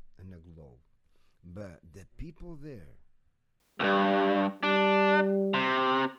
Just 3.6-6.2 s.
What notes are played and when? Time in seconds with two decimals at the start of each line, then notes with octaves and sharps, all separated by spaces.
3.80 C#2 G2 G3
4.63 G3 D4
5.54 C3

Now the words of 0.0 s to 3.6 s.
in the globe, but the people there,